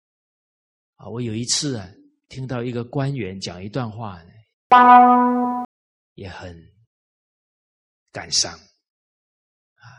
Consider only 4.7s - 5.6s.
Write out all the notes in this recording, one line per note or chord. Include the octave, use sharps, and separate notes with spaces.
B3